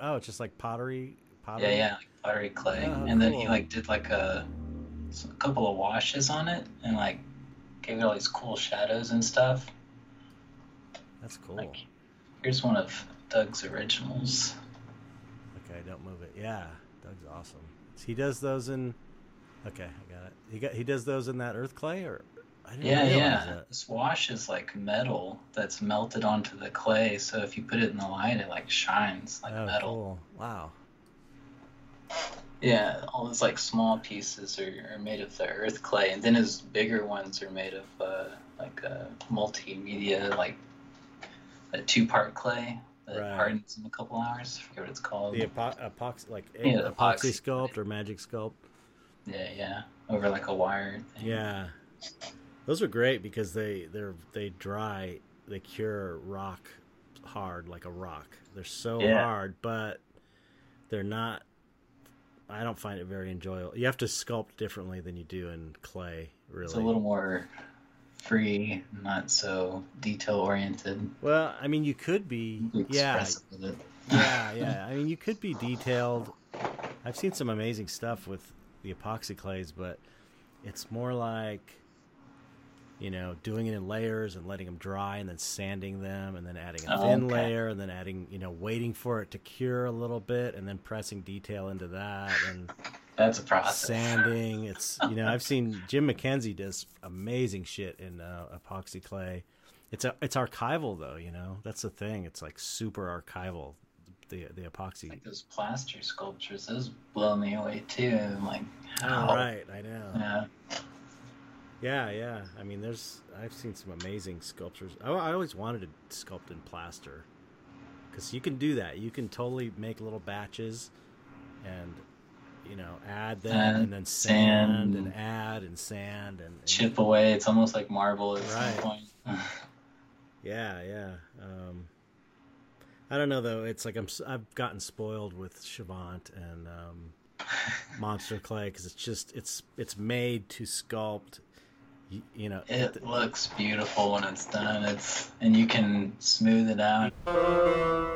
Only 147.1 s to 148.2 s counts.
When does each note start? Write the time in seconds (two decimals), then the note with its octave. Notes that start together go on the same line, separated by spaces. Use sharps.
147.27 F3
147.35 E3
147.44 F3
147.65 E3